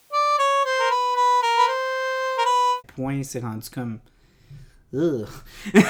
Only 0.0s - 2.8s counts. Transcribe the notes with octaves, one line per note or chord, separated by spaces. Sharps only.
D5
C#5
C5
A#4
B4
B4
A#4
B4
C5
A#4
B4